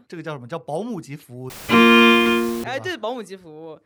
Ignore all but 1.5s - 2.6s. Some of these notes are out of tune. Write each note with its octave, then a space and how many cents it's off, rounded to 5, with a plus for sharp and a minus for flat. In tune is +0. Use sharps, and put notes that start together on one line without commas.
A#3 +0 F4 +0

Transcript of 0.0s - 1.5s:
这个叫什么叫保姆级服务？